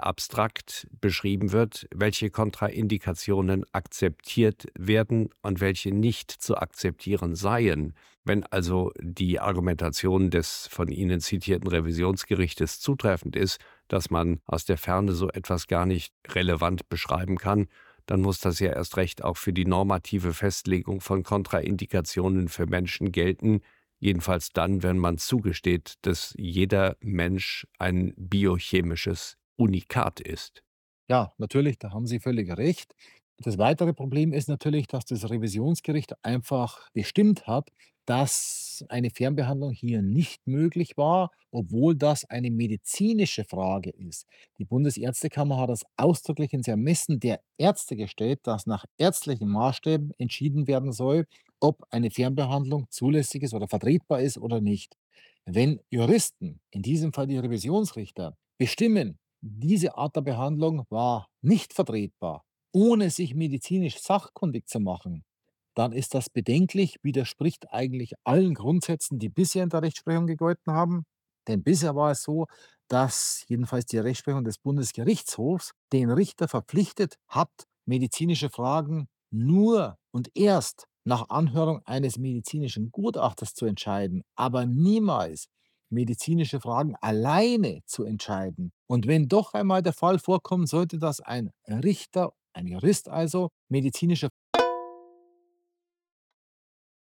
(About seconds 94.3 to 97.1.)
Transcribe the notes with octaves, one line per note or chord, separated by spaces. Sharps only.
F4 B4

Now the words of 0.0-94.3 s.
abstrakt beschrieben wird, welche Kontraindikationen akzeptiert werden und welche nicht zu akzeptieren seien. Wenn also die Argumentation des von Ihnen zitierten Revisionsgerichtes zutreffend ist, dass man aus der Ferne so etwas gar nicht relevant beschreiben kann, dann muss das ja erst recht auch für die normative Festlegung von Kontraindikationen für Menschen gelten, jedenfalls dann, wenn man zugesteht, dass jeder Mensch ein biochemisches Unikat ist. Ja, natürlich, da haben Sie völlig recht. Das weitere Problem ist natürlich, dass das Revisionsgericht einfach bestimmt hat, dass eine Fernbehandlung hier nicht möglich war, obwohl das eine medizinische Frage ist. Die Bundesärztekammer hat das ausdrücklich ins Ermessen der Ärzte gestellt, dass nach ärztlichen Maßstäben entschieden werden soll, ob eine Fernbehandlung zulässig ist oder vertretbar ist oder nicht. Wenn Juristen, in diesem Fall die Revisionsrichter, bestimmen, diese Art der Behandlung war nicht vertretbar, ohne sich medizinisch sachkundig zu machen, dann ist das bedenklich, widerspricht eigentlich allen Grundsätzen, die bisher in der Rechtsprechung gegolten haben. Denn bisher war es so, dass jedenfalls die Rechtsprechung des Bundesgerichtshofs den Richter verpflichtet hat, medizinische Fragen nur und erst nach Anhörung eines medizinischen Gutachters zu entscheiden, aber niemals medizinische Fragen alleine zu entscheiden. Und wenn doch einmal der Fall vorkommen sollte, dass ein Richter ein Jurist also medizinische